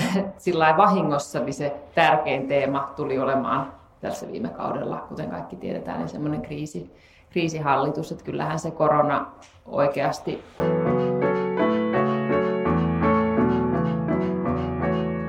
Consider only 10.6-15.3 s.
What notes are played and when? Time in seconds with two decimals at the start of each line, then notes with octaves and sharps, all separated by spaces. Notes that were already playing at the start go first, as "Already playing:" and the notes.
Already playing: F#2 E3 B3 A4 C#5
10.85 C#3 F#3 B3
11.21 F#3 C#4 A4 C#5
11.57 A2 A3 E4 B4
11.93 C#3 A3 F#4 C#5
12.29 F#3 A3 C#4 A4 C#5
12.65 E2 E3 A3
13.01 A2 A3 C#4 A4 C#5
13.36 E2 B2 F#3 A3 C#4
13.72 C#3 E3 A3
14.08 F#2 F#3 B3 E4
14.44 E2 C#3 F#3
14.79 E3 A3 F#4 C#5